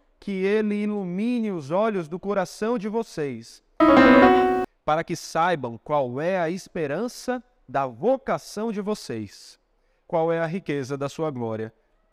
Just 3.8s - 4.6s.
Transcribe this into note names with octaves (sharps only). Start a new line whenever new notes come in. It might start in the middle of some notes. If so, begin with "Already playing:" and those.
Already playing: D#4 E4
C#4
C4
B3
C#4
F#4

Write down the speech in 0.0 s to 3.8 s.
que ele ilumine os olhos do coração de vocês,